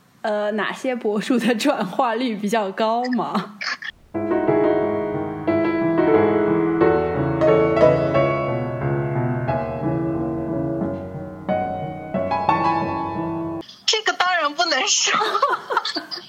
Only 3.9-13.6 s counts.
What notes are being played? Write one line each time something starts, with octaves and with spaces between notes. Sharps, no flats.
G#2 E4
D#4 F#4
D#3 E4 G#4
D#4 F#4
G#2
D#3
G#2 E4
E4
E3
D#4 F#4
A4
G#2 E4 G#4
E3
E2 F#4 A4
C#3 E3
D#5
E2 A4 C#5
E5
C#3 E3 B4 D#5
C#2 C#5 E5
B2
C#2
B2
D#2 E5 G#5
C#3 E3
D#2
C#3 E3
F#2
D#3
F#2 D#5 F#5
D#3
F#2 C#5 E5
G#5 B5
E3 A5 C#6
G#5 B5
F#2
E3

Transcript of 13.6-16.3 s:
这个当然不能说。